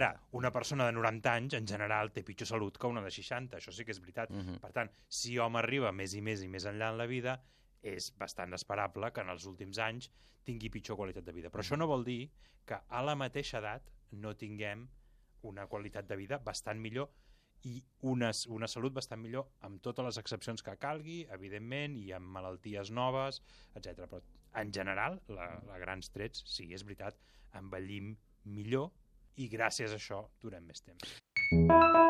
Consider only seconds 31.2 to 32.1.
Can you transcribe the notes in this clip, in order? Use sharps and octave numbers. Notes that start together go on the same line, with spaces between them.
C#7
E2
E4
E6
E4